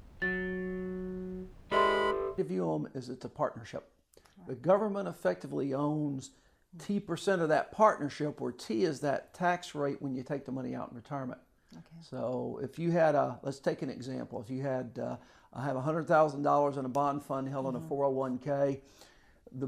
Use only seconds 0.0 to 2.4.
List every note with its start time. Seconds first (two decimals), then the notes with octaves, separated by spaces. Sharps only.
0.22 F#3 A6
1.72 G#3 G4 A4 B4 D5 E5 B5 C6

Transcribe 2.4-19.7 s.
to view them is it's a partnership. Right. The government effectively owns T percent of that partnership, where T is that tax rate when you take the money out in retirement. Okay. So if you had a, let's take an example. If you had, uh, I have $100,000 in a bond fund held mm-hmm. in a 401k, the